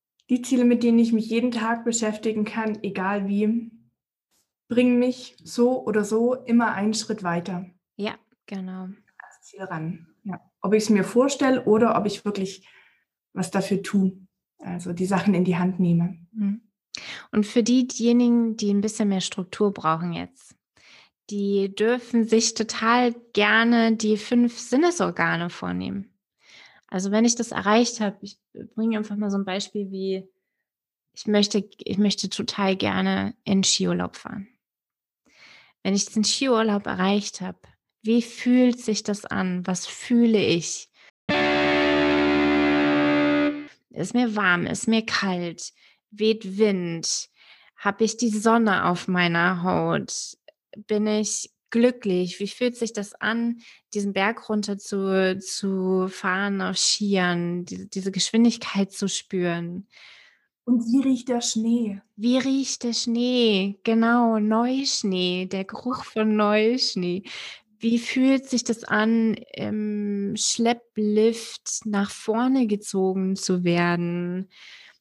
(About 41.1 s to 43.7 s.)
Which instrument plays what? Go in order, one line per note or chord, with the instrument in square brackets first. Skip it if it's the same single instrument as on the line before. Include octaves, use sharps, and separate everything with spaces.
[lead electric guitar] D4 F#4